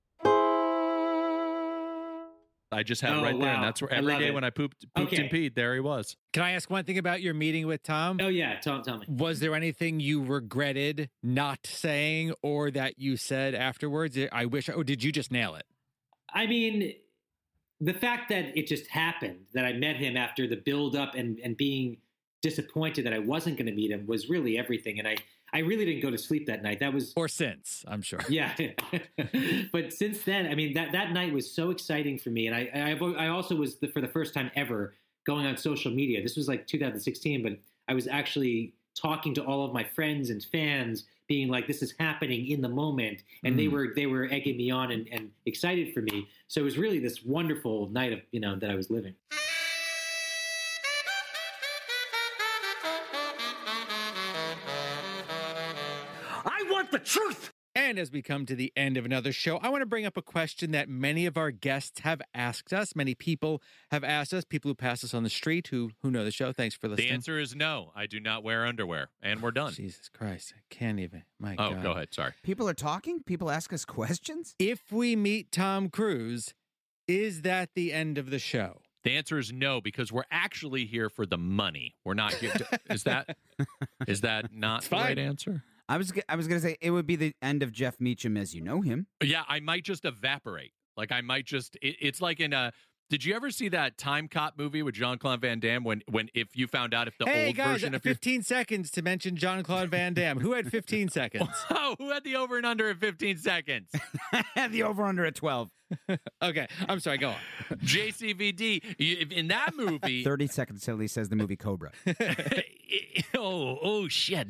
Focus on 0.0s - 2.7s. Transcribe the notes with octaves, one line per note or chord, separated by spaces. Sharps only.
E4 G#4 C5